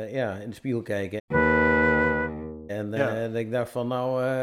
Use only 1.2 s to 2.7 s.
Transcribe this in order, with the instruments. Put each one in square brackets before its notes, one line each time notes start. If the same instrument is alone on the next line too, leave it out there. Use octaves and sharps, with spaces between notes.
[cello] D#2 [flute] B4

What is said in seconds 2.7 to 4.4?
En Ja. ik dacht van nou,